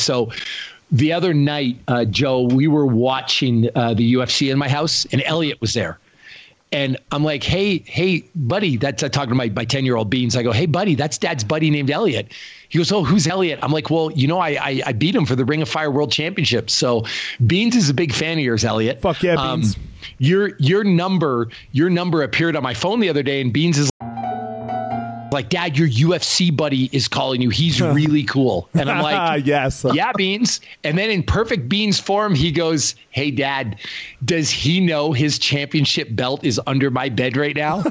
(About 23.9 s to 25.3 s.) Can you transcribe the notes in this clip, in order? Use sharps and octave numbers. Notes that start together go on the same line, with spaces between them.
A#2 F5 G5
G5
E5 F#5
A3
A#2
E5 F#5
A#2 F5 G5